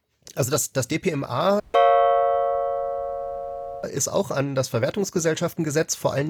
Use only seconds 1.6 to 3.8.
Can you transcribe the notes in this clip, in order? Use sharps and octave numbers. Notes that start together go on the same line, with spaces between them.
A#4 C#5 F5 C#6 E6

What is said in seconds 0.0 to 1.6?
Also das, das DPMA